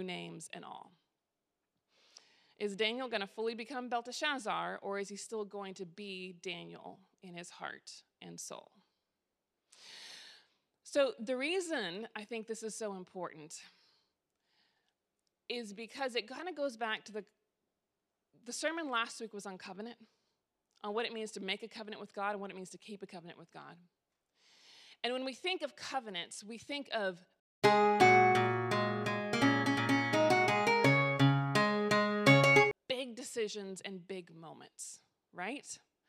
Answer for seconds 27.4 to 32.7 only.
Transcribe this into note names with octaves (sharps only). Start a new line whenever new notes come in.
G#3 G#4
A#2 F#4
A#2
G#3
G#3
A#3
A#2 C#4
C#4
A#2
C#4
G#3 D#4
F#4
G#3 G#4
A#4
C#3 C#5
C#3
G#3
G#3
C#3 C#5
C#5
G#4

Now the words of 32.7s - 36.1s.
big decisions and big moments, right?